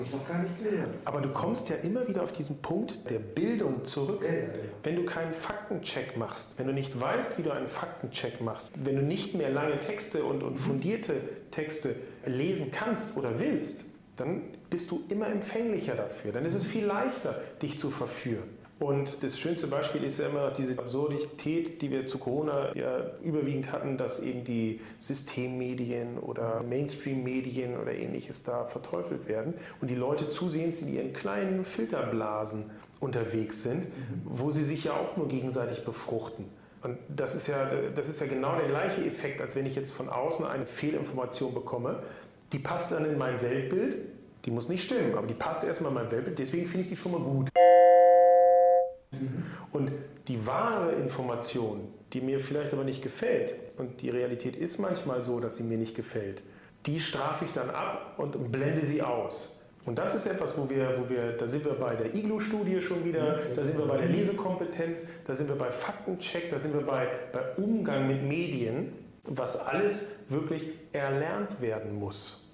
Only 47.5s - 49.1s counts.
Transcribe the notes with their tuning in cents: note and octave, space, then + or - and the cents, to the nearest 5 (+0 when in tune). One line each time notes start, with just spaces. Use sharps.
C5 -5 F5 +30